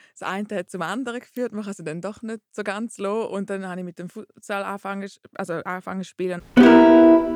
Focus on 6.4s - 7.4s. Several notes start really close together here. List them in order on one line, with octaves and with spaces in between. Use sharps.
B3 G4 E4 A#4